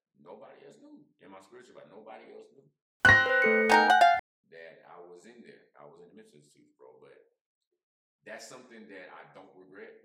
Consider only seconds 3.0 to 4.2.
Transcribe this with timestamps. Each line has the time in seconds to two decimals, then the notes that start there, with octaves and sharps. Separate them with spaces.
3.05 C4 F#6 A#6
3.26 B4 C5
3.42 A3 A4 C#7
3.70 B3 D#4 A#4 G5 G#5 G6
3.90 F#5
4.01 F5 F#5 A6 C7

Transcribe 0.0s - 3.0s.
Nobody else knew. In my spiritual life, nobody else knew